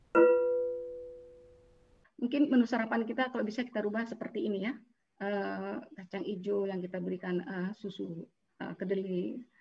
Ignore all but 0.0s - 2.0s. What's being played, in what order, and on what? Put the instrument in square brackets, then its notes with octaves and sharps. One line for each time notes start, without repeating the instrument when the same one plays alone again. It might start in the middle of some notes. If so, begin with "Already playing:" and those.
[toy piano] F4 B4